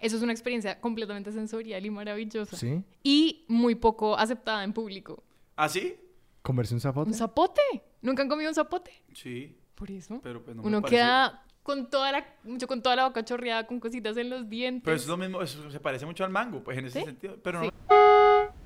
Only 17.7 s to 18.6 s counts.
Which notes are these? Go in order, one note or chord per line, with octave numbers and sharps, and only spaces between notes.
G#4 F#5